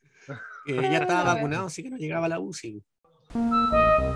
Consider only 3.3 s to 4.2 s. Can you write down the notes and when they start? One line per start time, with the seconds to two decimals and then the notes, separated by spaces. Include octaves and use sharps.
3.35 A#3
3.51 E6
3.72 A1 D#5
3.98 C2